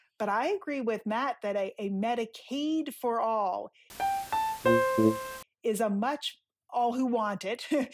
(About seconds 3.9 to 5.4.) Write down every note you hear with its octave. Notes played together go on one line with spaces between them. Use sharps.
G5
A5
A#2 C5
A2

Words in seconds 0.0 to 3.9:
But I agree with Matt that a, a Medicaid for all